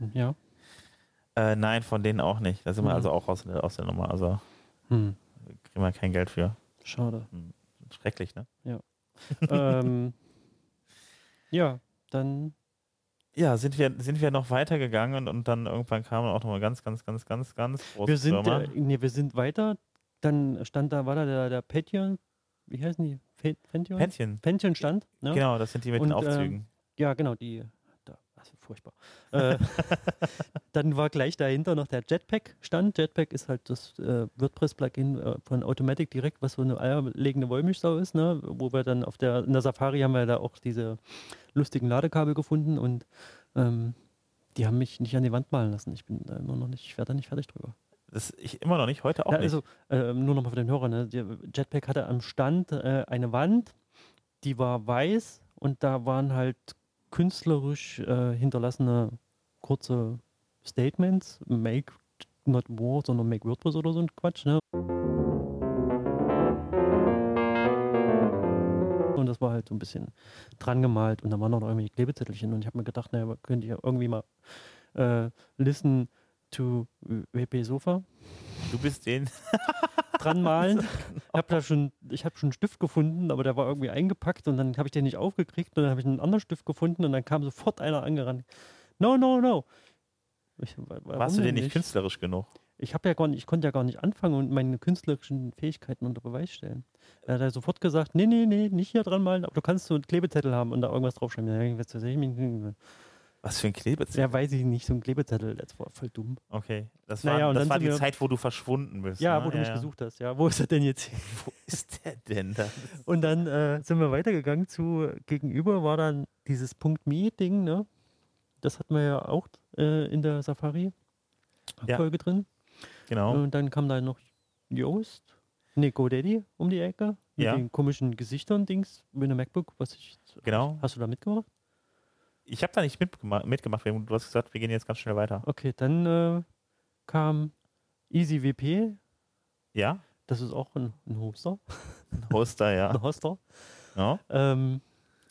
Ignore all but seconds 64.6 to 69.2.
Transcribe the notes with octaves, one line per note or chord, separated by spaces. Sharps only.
F2 F3
F2 F3
D#2 D#3
D2 D3
C#2 C#3
C2 C3
B2
B2
C#2 C#3
D2 D3
D2 D3
E2 E3
F#3
F2 F3
G#2 G#3
A#2 A#3
A#2 A#3
A#3
B2 B3
A#2 A#3
A2 A3
G#2 G#3
G2 G3
F2 F3
F#3
F3
E3